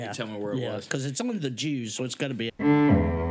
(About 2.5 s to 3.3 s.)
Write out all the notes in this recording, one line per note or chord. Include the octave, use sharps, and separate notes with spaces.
D3
E2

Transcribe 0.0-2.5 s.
you can tell me where it yeah, was. Because it's only the Jews, so it's got to be